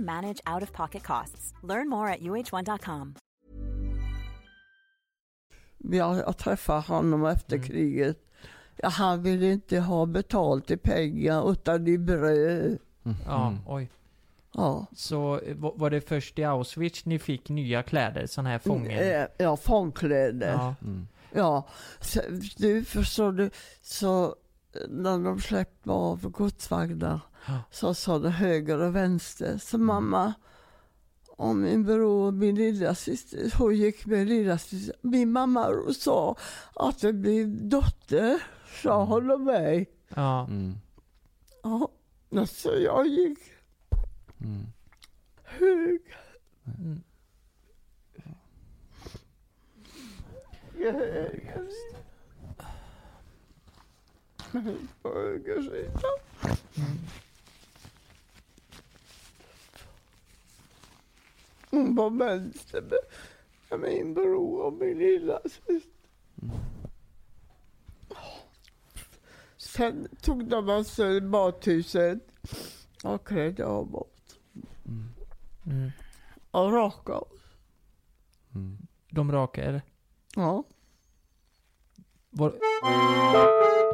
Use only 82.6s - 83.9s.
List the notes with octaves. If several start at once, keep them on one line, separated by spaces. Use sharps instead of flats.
A4
B2 C4 C6
A4 E5 D#6
G#4